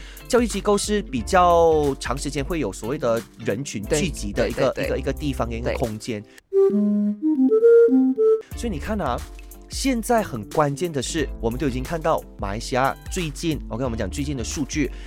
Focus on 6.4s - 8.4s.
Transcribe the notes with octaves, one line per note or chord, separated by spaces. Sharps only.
G4
G#3
D#4
C4
A4
A#4
C4
A4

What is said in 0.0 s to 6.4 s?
教育机构是比较长时间会有所谓的人群聚集的一个一个一个地方跟一个空间，